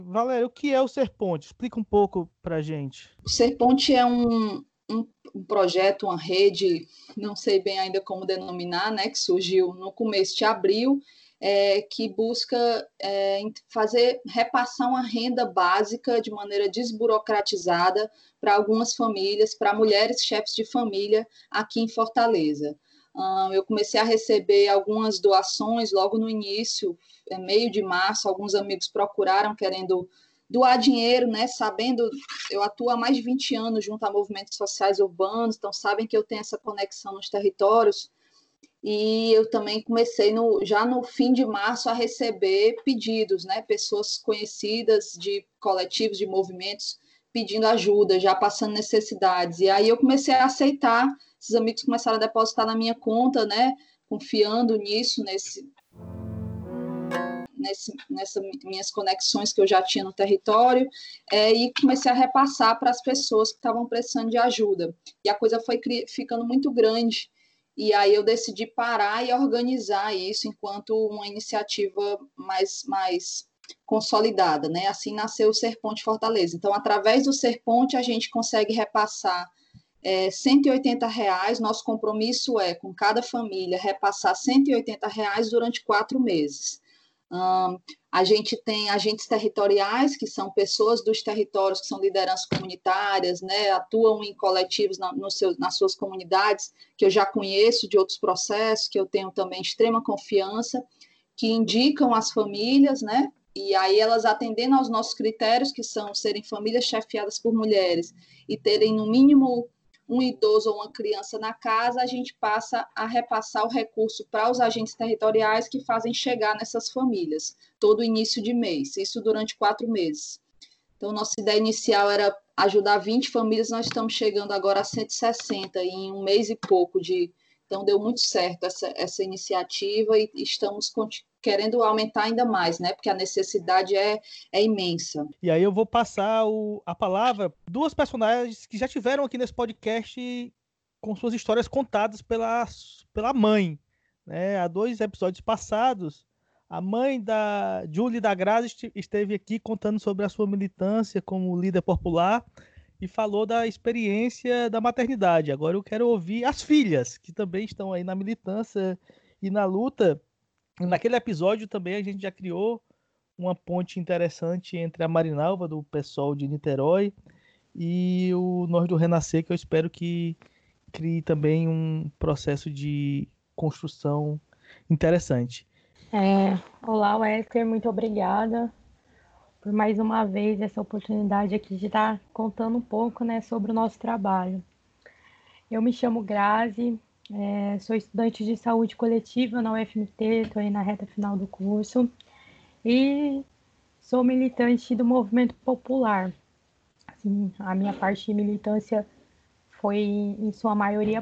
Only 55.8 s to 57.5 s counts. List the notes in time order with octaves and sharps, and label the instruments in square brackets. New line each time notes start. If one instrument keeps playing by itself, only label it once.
[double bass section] F2 A2 A3
E3 F#3 B3
[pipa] F3 C5 C#5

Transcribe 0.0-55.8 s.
Valéria, o que é o Ser Ponte? Explica um pouco para gente. O Ser Ponte é um, um, um, projeto, uma rede, não sei bem ainda como denominar, né, que surgiu no começo de abril, é, que busca é, fazer repassar uma renda básica de maneira desburocratizada para algumas famílias, para mulheres chefes de família aqui em Fortaleza. eu comecei a receber algumas doações logo no início, é, meio de março, alguns amigos procuraram querendo doar dinheiro, né? Sabendo, eu atuo há mais de 20 anos junto a movimentos sociais urbanos, então sabem que eu tenho essa conexão nos territórios e eu também comecei no, já no fim de março a receber pedidos, né? Pessoas conhecidas de coletivos, de movimentos pedindo ajuda, já passando necessidades. E aí eu comecei a aceitar, esses amigos começaram a depositar na minha conta, né? confiando nisso, nesse,